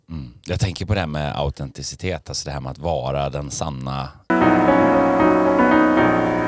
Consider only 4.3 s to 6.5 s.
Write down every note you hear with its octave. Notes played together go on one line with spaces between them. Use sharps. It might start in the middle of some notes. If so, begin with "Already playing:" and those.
Already playing: F#3 B3 E4 F#4
A#1 D#4
C#4
A#2
C#4
F#3 D#4
C#4
B3
D#4
A#1 D#4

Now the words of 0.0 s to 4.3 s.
Mm. Jag tänker på det här med autenticitet, alltså det här med att vara den sanna